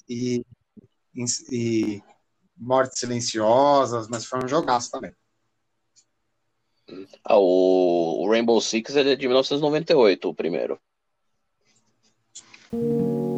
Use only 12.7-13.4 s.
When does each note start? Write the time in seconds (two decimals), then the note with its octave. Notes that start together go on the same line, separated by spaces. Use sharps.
12.73 A#3
12.82 D3
12.91 C#4
12.99 F#3